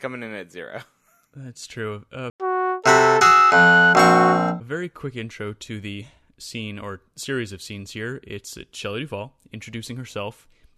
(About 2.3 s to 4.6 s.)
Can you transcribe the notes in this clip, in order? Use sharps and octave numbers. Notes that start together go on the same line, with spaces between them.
F#4
C3 F#4 A4 B5
F#4 G#4 E6
F2 F#6
A#1 C4 F#4 C#6